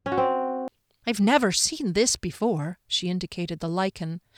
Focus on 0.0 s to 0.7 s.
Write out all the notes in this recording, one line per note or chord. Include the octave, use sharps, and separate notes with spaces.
C#4
F#4
C4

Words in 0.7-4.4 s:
I've never seen this before, she indicated the lichen.